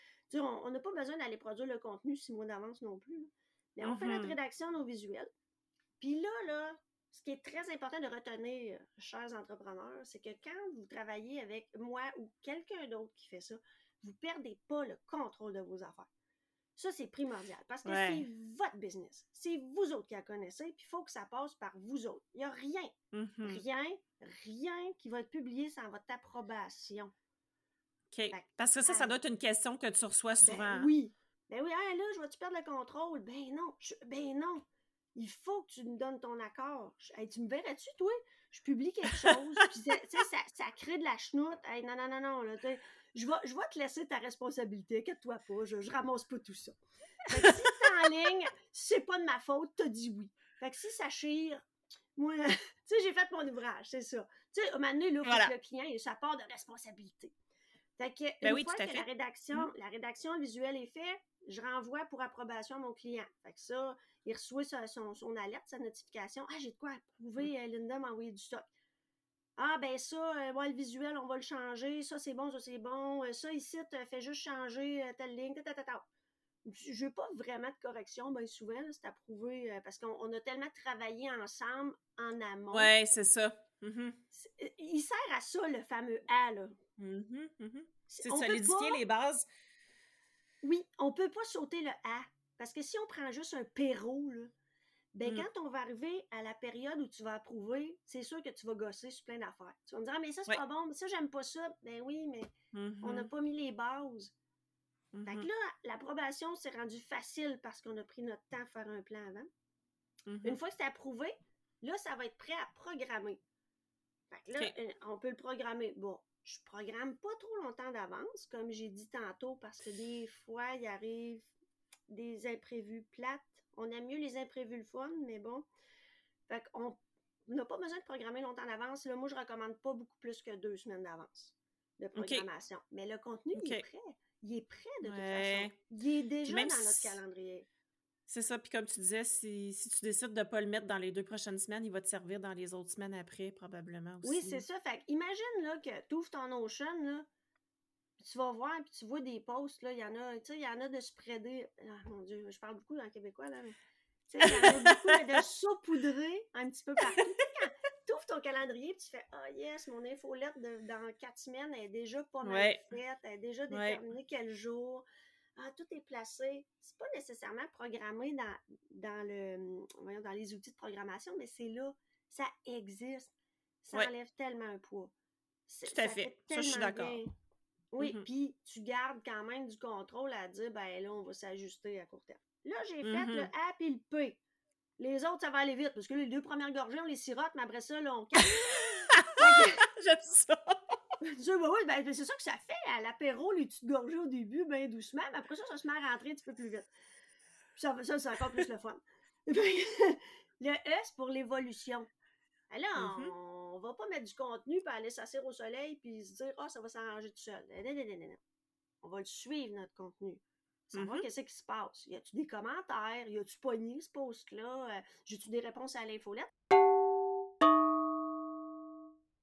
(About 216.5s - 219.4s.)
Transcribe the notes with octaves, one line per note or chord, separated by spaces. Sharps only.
G4 F#5 A5
D#4 E5 C#6 D#6